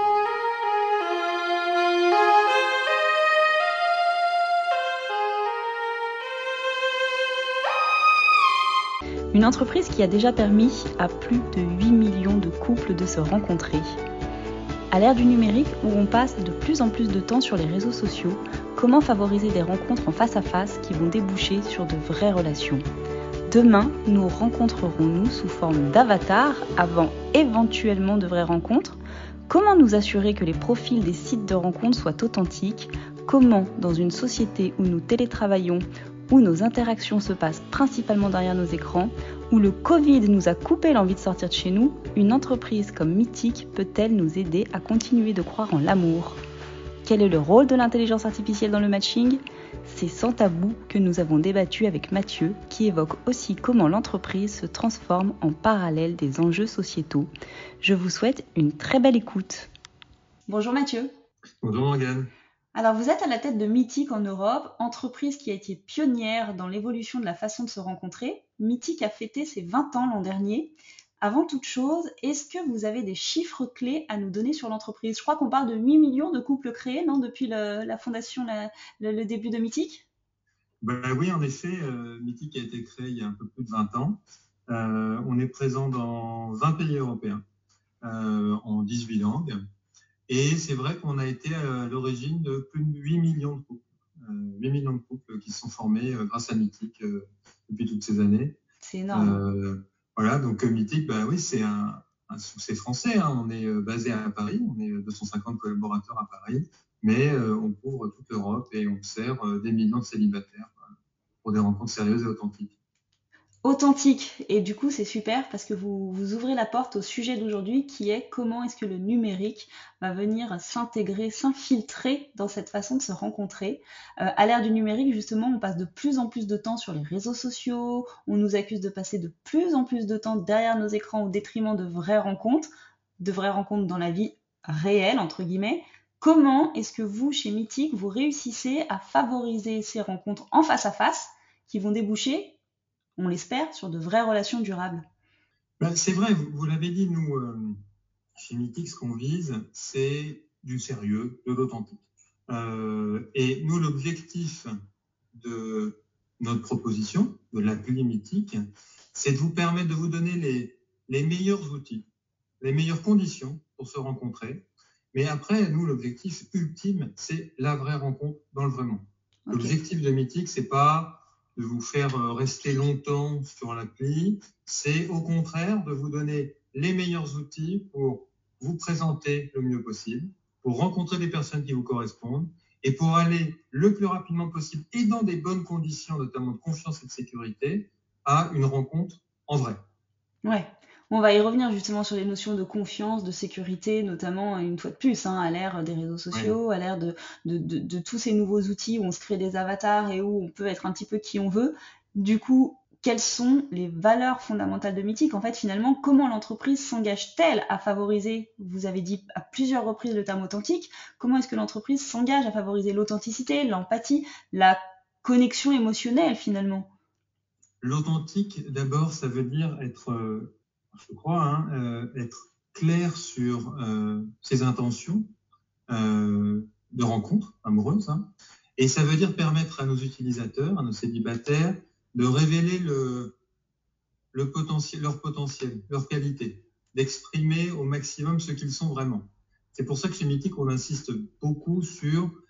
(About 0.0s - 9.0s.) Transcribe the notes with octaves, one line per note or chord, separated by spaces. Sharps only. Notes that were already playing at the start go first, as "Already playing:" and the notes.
Already playing: G#4
A#4
G#4
F4
F4
G#4
C5
D#5
F5
C5
G#4
A#4
C5
D#6
C6